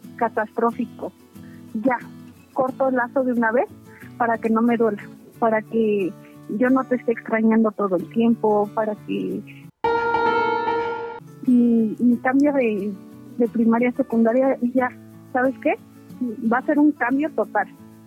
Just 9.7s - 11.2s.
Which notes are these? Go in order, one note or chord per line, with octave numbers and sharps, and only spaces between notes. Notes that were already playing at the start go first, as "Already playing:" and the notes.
A#4
A#4
A4
A#4